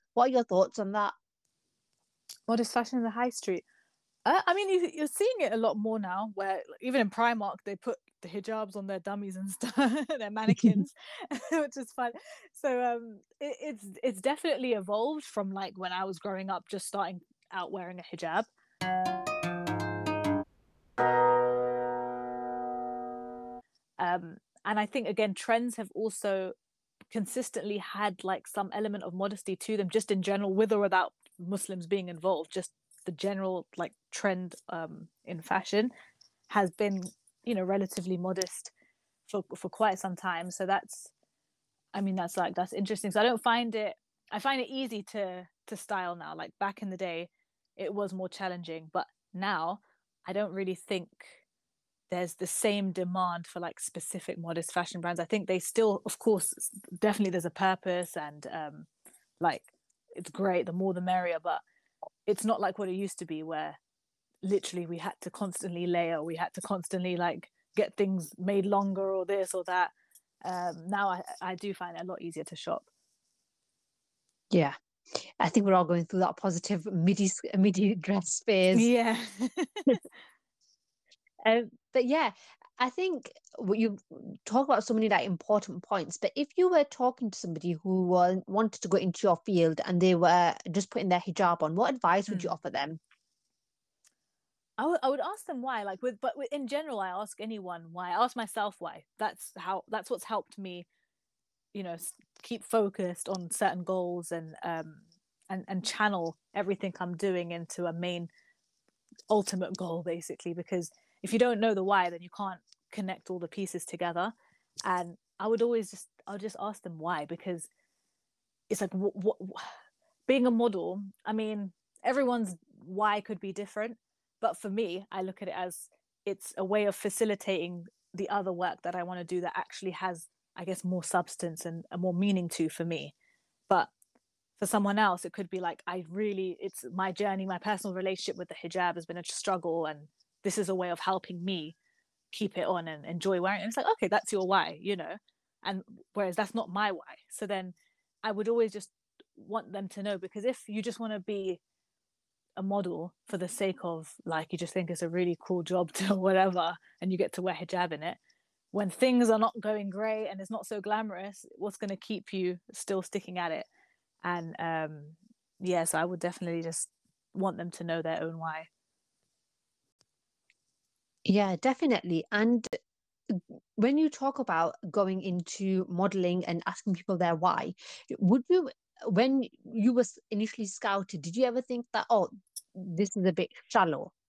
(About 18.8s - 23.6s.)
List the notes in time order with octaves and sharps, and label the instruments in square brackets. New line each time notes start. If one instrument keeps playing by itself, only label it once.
[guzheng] F#3
F4
D#5
F3
G#2
C5
D#4
G2
[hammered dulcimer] B2 A#4 D#5 A#5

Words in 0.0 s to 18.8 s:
What are your thoughts on that? Modest fashion in the high street. Uh, I mean, you, are seeing it a lot more now. Where even in Primark, they put the hijabs on their dummies and stuff, their mannequins, which is fun. So um, it, it's it's definitely evolved from like when I was growing up, just starting out wearing a hijab.